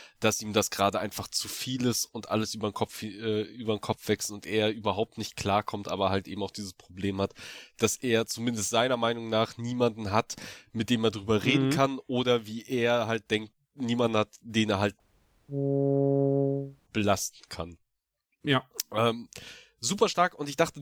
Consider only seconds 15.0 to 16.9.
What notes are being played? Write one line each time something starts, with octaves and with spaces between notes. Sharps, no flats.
C#3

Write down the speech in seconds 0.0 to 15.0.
dass ihm das gerade einfach zu viel ist und alles über den Kopf, äh, über den Kopf wächst und er überhaupt nicht klarkommt, aber halt eben auch dieses Problem hat, dass er zumindest seiner Meinung nach niemanden hat, mit dem er drüber reden mhm. kann oder wie er halt denkt, niemand hat, den er halt